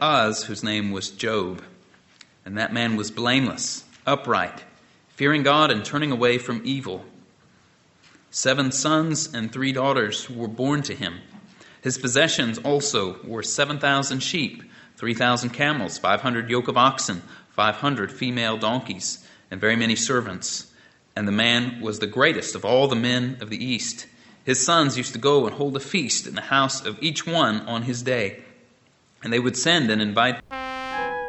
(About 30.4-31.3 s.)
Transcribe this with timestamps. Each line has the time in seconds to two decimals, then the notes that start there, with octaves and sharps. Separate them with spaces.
30.52 C4
30.92 B4 G#5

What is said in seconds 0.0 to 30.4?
Uz whose name was Job, and that man was blameless, upright, fearing God and turning away from evil. Seven sons and three daughters were born to him. His possessions also were 7,000 sheep, 3,000 camels, 500 yoke of oxen, 500 female donkeys, and very many servants. And the man was the greatest of all the men of the East. His sons used to go and hold a feast in the house of each one on his day. And they would send and invite